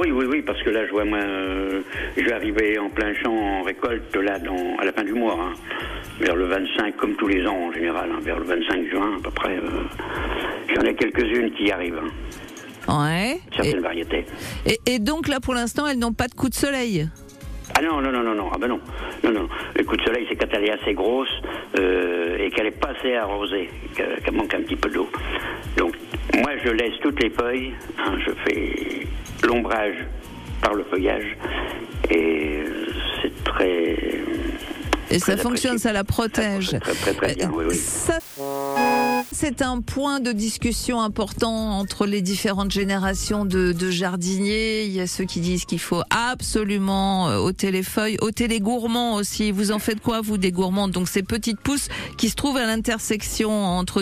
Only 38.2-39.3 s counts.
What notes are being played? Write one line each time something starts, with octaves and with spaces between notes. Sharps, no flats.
C#3
B3 G#5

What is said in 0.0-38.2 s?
oui, oui, oui, parce que là, je vois, moi, euh, je vais arriver en plein champ en récolte, là, dans, à la fin du mois, hein, vers le 25, comme tous les ans en général, hein, vers le 25 juin, à peu près. euh, J'en ai quelques-unes qui arrivent, hein, Ouais. certaines variétés. Et, donc là, pour l'instant, elles n'ont pas de coup de soleil. Ah non, non, non, non, non, ah ben non, non, non. Le coup de soleil, c'est quand elle est assez grosse euh, et qu'elle est pas assez arrosée, qu'elle qu'elle manque un petit peu d'eau. Donc, moi, je laisse toutes les feuilles, hein, je fais l'ombrage par le feuillage et euh, c'est très... Et ça fonctionne, ça la protège. Très, très, très, très bien, oui, oui. Ça,